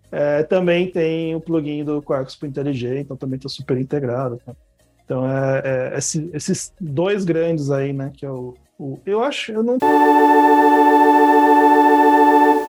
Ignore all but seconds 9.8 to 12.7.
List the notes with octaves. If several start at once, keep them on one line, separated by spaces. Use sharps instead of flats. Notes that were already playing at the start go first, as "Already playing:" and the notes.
D4 F#4 A4 A5